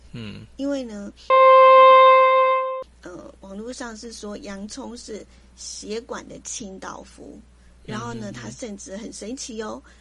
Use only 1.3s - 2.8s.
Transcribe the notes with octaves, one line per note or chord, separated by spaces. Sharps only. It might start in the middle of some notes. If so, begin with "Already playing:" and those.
Already playing: C5